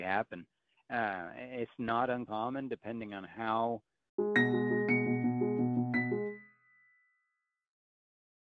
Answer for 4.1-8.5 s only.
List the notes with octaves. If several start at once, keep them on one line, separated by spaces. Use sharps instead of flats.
G#3
B2 A#6
G#3
G#3
B2 C#7
B2
B2
G#3
B2
B2
B2 B6
G#3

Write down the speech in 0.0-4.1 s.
happen. Uh, it's not uncommon depending on how